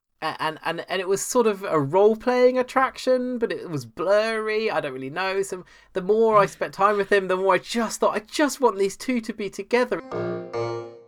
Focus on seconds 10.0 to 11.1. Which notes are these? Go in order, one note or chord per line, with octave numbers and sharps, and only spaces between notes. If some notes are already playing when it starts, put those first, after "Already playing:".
Already playing: C4
A#1
A#2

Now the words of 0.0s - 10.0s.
and and and it was sort of a role playing attraction, but it was blurry. I don't really know. So the more I spent time with him, the more I just thought I just want these two to be together.